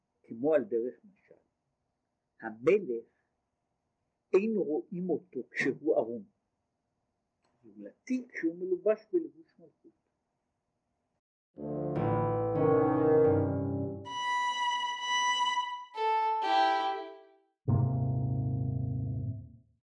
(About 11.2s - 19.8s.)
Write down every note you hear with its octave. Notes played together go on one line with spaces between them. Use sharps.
D2 F3
A1
C3 D#3 C#4
G2
B5
B5
A4
E4 G4
D#1 G#2 C3 A#3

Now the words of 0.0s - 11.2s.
כמו על דרך משל, המלך אין רואים אותו כשהוא ערום, זולתי כשהוא מלובש בלבוש מלכות.